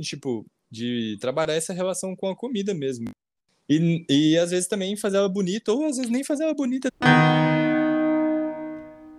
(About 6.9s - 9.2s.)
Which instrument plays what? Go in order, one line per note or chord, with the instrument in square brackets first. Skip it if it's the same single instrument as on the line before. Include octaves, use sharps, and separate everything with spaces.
[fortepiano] D#3 B3 [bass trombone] D#4